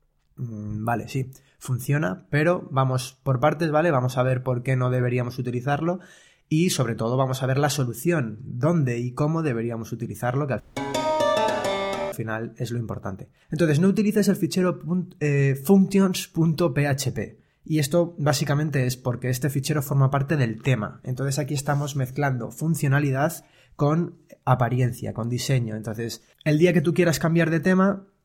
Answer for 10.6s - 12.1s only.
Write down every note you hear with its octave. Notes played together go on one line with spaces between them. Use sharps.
C#3
D#4
D5
A3
G#2
G3
D#2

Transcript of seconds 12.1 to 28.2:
final es lo importante. Entonces, no utilices el fichero eh, functions.php. Y esto básicamente es porque este fichero forma parte del tema. Entonces aquí estamos mezclando funcionalidad con apariencia, con diseño. Entonces, el día que tú quieras cambiar de tema,